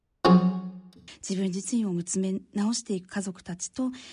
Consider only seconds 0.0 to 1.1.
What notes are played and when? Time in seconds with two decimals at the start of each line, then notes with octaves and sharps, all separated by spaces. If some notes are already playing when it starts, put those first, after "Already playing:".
0.25 F3 F#3 C#4 G#4